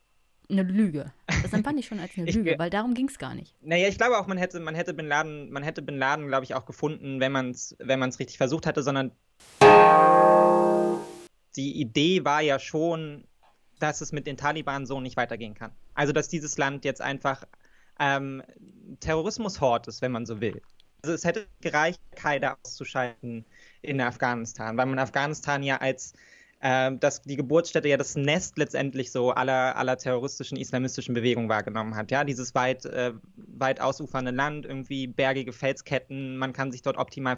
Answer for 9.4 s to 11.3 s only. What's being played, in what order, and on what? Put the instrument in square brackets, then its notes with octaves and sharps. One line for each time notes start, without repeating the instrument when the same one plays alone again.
[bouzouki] D#3 F3 G#3 [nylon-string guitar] D#4 G#4